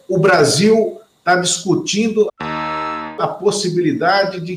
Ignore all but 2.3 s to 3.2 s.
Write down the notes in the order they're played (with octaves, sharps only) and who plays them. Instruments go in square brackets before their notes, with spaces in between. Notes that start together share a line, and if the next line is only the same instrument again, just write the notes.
[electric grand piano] D#2 [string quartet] D#4 [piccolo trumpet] E6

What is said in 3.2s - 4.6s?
a possibilidade de